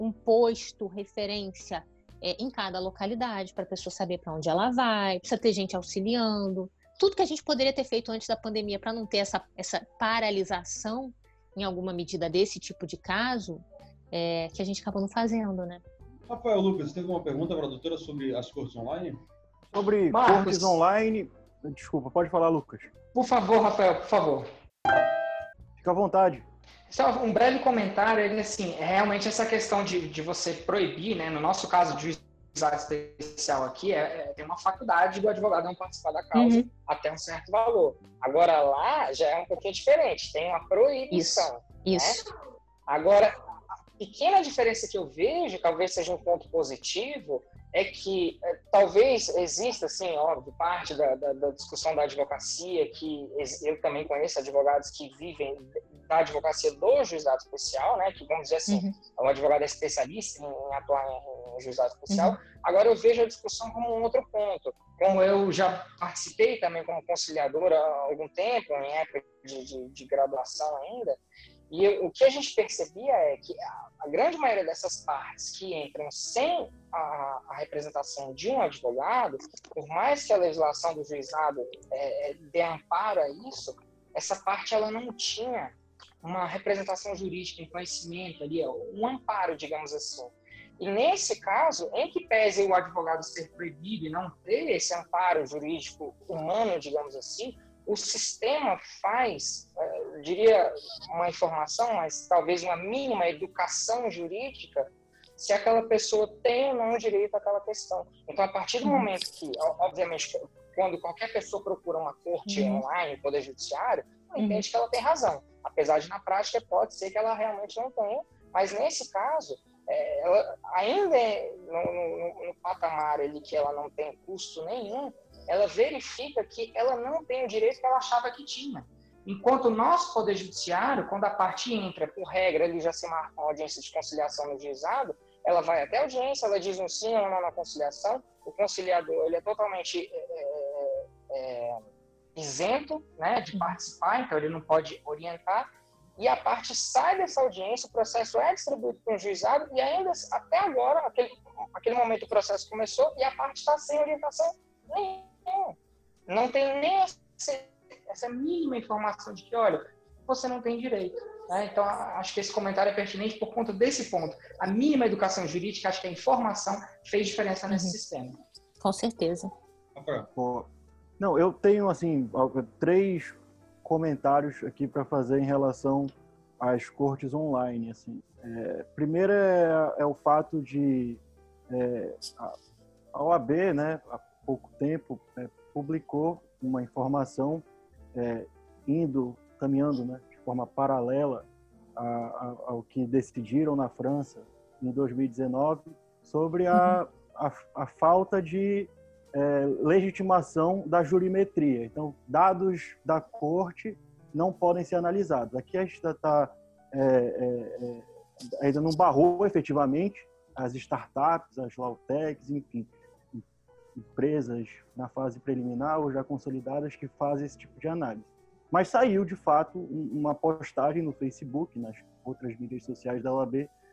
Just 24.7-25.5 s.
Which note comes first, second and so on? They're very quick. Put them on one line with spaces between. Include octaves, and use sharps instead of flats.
G5 G6 E5 D#5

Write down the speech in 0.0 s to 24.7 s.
um posto referência é, em cada localidade para a pessoa saber para onde ela vai, precisa ter gente auxiliando. Tudo que a gente poderia ter feito antes da pandemia para não ter essa, essa paralisação em alguma medida desse tipo de caso, é, que a gente acabou não fazendo, né? Rafael Lucas, tem alguma pergunta para a doutora sobre as cortes online? Sobre Marcos. cortes online. Desculpa, pode falar, Lucas. Por favor, Rafael, por favor.